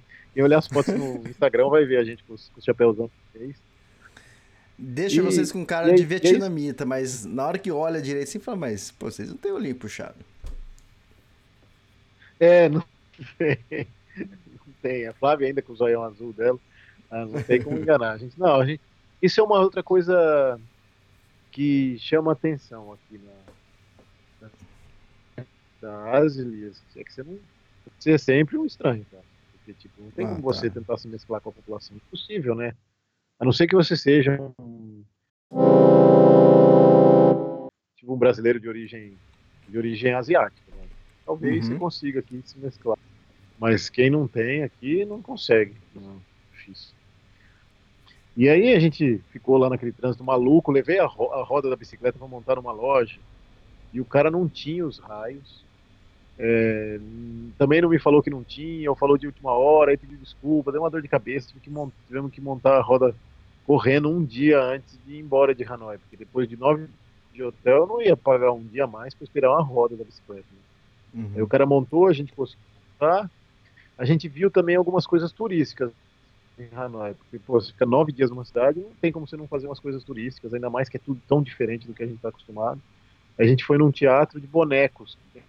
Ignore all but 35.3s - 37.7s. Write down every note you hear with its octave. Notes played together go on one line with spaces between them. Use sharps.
C#3 E3 G3 C4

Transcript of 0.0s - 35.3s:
Quem olhar as fotos no Instagram vai ver a gente com os, com os chapéuzão chinês. Deixa e, vocês com cara aí, de vietnamita, mas na hora que olha direito, você fala, mas pô, vocês não têm olhinho puxado. É, não tem. Não tem. A Flávia ainda com o zoião azul dela. Ah, não tem como enganar a gente. Não, a gente, isso é uma outra coisa que chama atenção aqui na, na, é que você não você é sempre um estranho, cara. Porque, tipo, não tem ah, como você tá. tentar se mesclar com a população. Impossível, né? A não ser que você seja um,